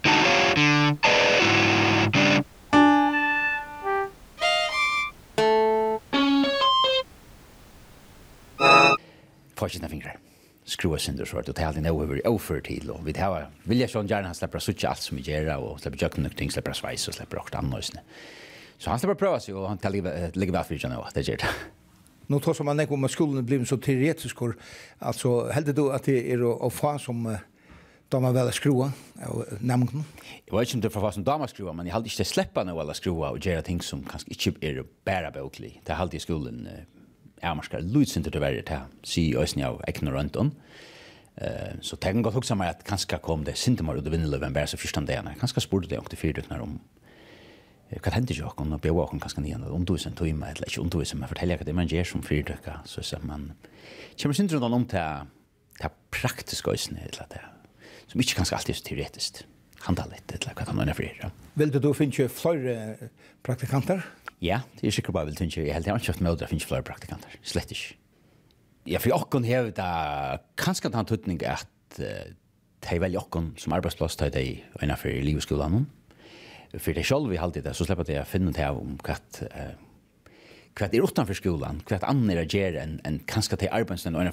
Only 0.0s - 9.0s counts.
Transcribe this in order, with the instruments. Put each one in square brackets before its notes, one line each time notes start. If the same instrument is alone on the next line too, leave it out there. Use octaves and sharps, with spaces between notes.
[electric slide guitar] D3 D#4 F#4 A5
F4 G4 C#5 F5
D3
G#4 B4 D5 D#5 A5
G#2 E4 F#4
C#3 G3 D4
[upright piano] D4 [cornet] G#5
[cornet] A5
G4
[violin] D#5 F5
C6 D6
[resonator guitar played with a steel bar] A3
[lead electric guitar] C#4
C#5
C6
C5
[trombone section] A#1 C#3 E3 [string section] D#6 E6